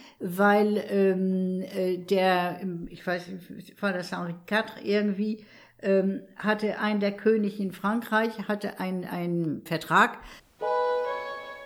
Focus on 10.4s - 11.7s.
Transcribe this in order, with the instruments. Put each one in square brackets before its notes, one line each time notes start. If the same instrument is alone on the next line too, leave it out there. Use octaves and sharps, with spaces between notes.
[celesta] A4 D#5 G#5 B5 [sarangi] B4
[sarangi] C#5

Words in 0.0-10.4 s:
weil ähm, äh, der, ähm, ich weiß nicht, war das Henri IV irgendwie, ähm, hatte ein der König in Frankreich, hatte ein einen Vertrag